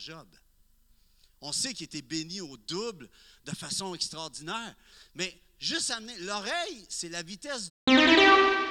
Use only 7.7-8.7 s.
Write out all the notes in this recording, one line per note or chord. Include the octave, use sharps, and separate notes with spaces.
C4
D#4
E4
G4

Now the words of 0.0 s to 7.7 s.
Job. On sait qu'il était béni au double de façon extraordinaire, mais juste amener, l'oreille, c'est la vitesse